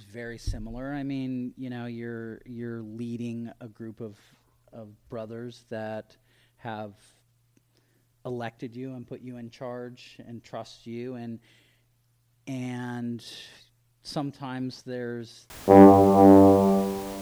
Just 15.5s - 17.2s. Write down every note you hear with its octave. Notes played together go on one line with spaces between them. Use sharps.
G2
G2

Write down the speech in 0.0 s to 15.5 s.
very similar. I mean, you know, you're you're leading a group of of brothers that have elected you and put you in charge and trust you and and sometimes there's